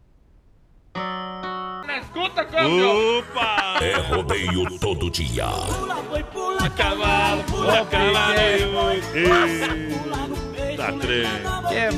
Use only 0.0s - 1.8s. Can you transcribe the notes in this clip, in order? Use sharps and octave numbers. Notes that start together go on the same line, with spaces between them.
F#3 D5 D#6 E6
F#4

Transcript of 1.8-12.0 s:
na escuta, câmbio. Opa! É rodeio todo dia. pula boi, pula Cavalo, pula cavalo. Tá trem. Que